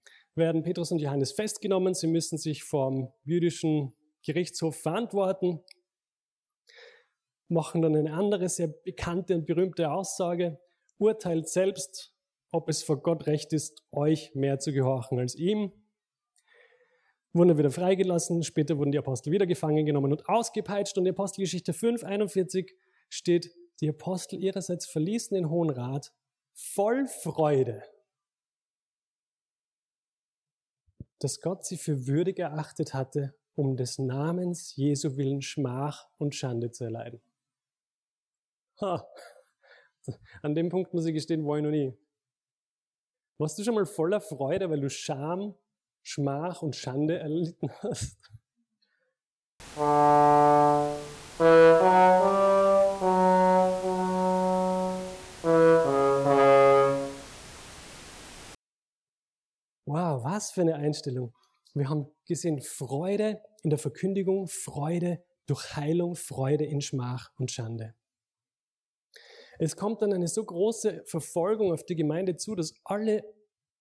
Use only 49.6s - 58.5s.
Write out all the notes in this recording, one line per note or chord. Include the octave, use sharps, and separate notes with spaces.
D3
E3
F#3
G3
F#3
F#3
E3
C#3
C#3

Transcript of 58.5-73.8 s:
Wow, was für eine Einstellung. Wir haben gesehen Freude in der Verkündigung, Freude durch Heilung, Freude in Schmach und Schande. Es kommt dann eine so große Verfolgung auf die Gemeinde zu, dass alle